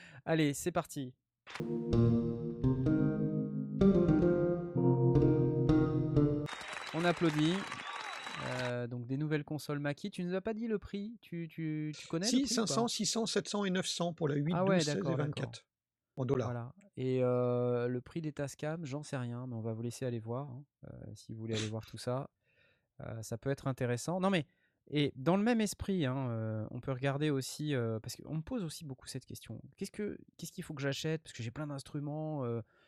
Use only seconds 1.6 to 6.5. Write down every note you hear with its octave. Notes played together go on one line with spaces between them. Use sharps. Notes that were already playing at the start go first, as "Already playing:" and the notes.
Already playing: D#3 A#3 F4 A#4
A#2
C3
D3 D#3 G#3 C4
G3
F3
D#3
F3
C3 F3 C4 F4 A#4
D3
D#3
D#3
D3